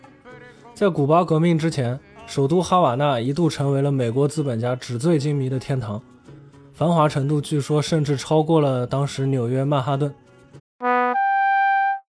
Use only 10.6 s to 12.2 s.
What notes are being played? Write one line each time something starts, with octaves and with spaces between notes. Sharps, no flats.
B3
G5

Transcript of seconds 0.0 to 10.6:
在古巴革命之前，首都哈瓦那一度成为了美国资本家纸醉金迷的天堂，繁华程度据说甚至超过了当时纽约曼哈顿。